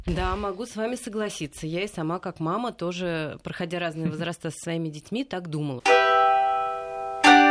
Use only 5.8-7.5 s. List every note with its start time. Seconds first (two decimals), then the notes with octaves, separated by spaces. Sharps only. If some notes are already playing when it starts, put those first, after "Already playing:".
5.86 G4 B4 E5
7.24 D4 G4 D5 F#5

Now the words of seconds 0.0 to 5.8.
Да, могу с вами согласиться. Я и сама, как мама, тоже, проходя разные возраста со своими детьми, так думала.